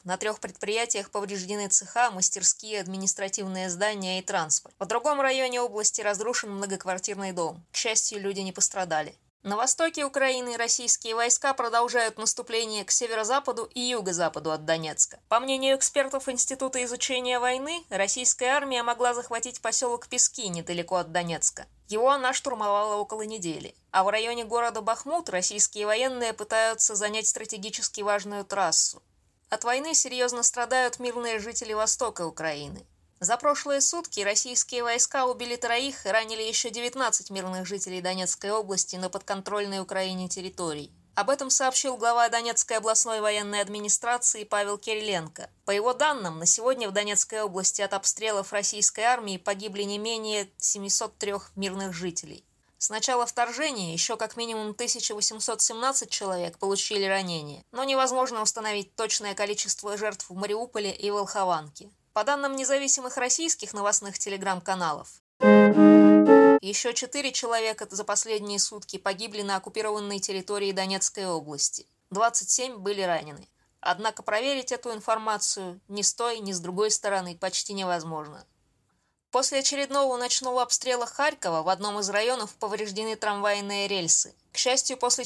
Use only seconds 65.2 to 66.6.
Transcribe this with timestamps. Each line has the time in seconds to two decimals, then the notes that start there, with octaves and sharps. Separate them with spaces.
65.42 G#3 C5
65.74 G#3 D#4
66.27 C#4 A4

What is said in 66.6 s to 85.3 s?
еще четыре человека за последние сутки погибли на оккупированной территории Донецкой области. 27 были ранены. Однако проверить эту информацию ни с той, ни с другой стороны почти невозможно. После очередного ночного обстрела Харькова в одном из районов повреждены трамвайные рельсы. К счастью, после